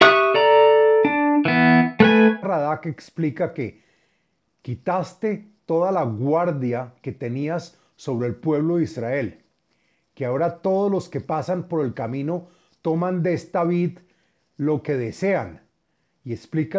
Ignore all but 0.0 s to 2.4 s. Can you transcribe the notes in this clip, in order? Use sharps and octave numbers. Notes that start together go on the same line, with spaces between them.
G4 E5 C#6 D#6 F#6
A4 D5 A#5
D4
E3 B3
A3 B4 G#5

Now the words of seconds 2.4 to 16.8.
Radak explica que quitaste toda la guardia que tenías sobre el pueblo de Israel, que ahora todos los que pasan por el camino toman de esta vid lo que desean. Y explica